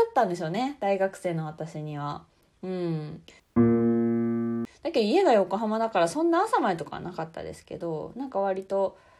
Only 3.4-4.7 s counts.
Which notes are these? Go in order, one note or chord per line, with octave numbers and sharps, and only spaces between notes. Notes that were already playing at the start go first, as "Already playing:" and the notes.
A#2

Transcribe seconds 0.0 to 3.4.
ったんでしょうね。大学生の私には。うん。